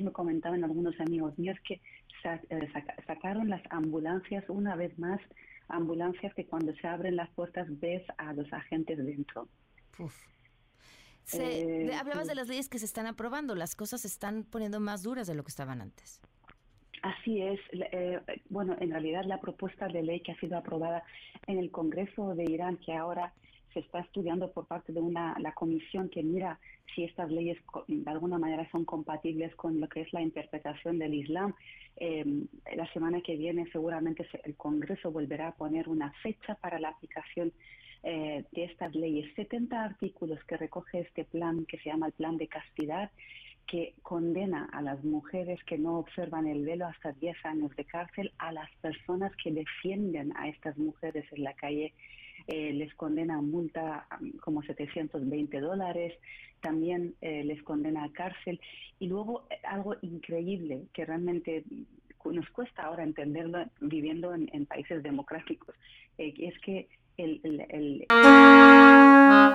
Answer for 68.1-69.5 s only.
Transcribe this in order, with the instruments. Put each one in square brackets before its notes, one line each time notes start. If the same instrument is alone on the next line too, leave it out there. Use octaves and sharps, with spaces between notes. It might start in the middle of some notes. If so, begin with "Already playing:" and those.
Already playing: [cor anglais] A#3
[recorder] C#4
[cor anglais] G#3